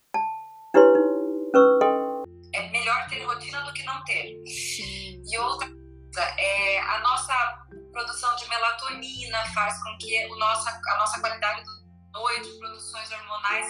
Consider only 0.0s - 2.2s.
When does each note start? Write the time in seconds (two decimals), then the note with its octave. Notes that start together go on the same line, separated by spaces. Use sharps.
0.14 A5
0.74 D4 E4 G4 B4 C#5 C6
0.95 D#4
1.54 C#4 B4 C#6 E6
1.81 A4 D#5 G5 C6